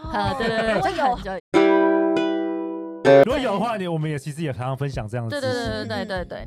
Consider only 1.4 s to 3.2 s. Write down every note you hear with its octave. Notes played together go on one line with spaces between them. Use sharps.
G3 E4 G4 B4
B4
C#3 G4 A4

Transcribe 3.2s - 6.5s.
如果有的话，你我们也其实也常常分享这样子。对对对对对对对。